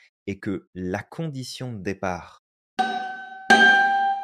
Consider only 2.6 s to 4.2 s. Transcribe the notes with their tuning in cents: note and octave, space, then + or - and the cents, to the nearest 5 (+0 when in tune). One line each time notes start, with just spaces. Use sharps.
G5 -40
G5 +15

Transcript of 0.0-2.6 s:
et que la condition de départ